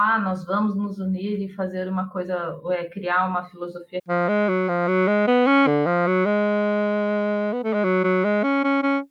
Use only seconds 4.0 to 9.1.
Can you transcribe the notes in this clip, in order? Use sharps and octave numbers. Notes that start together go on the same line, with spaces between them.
F3
G#3
F#3
F3
F#3
G#3
B3
C#4
D3
F3
F#3
G#3
B3
A3
G#3
F#3
F#3
G#3
C#4
C#4
C#4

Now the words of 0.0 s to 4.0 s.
ah, nós vamos nos unir e fazer uma coisa, é, criar uma filosofia